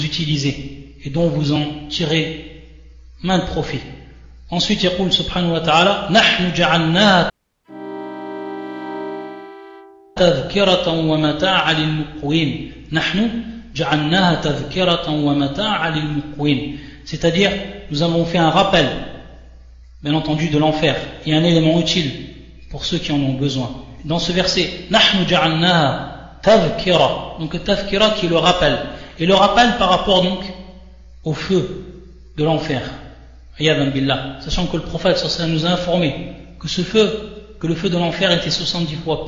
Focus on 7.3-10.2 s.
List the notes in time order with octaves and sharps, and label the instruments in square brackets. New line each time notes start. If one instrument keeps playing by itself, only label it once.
[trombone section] C3 G3 D#4 [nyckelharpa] E4 G4